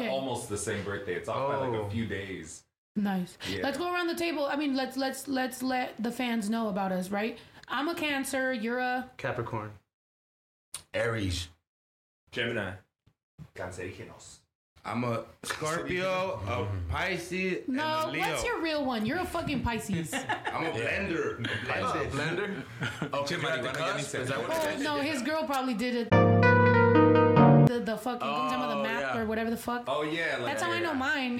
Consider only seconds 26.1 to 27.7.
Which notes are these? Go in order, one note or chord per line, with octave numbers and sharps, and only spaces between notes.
G#2 F3 A#3 D5
B4
B4
A#4
D#4
D#4
D3 F#3 A#3 D#4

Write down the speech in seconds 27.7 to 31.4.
The the fucking oh, the Oh, map yeah. or whatever the fuck. Oh yeah, like That's how I know mine.